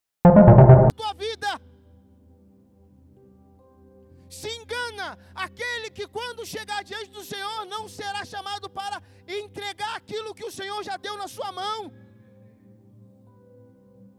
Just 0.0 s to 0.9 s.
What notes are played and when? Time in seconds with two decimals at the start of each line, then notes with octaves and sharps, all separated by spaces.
0.25 F3
0.36 G#3
0.48 A#2
0.58 C3
0.69 C3